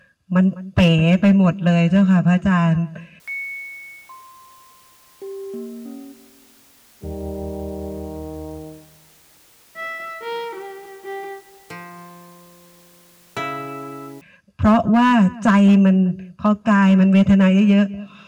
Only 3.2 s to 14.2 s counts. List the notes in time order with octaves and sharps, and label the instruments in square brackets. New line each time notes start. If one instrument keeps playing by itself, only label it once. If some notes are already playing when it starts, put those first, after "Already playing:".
[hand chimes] C#7
C6
G4
A#3
C#4
[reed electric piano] D#2 [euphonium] D#3 [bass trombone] G3
[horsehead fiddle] E5
A#4
G4
G4
[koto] F3
[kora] C#3 [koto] E4 [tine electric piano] E6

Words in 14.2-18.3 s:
เพราะว่าใจมันพอกายมันเวทนาเยอะๆ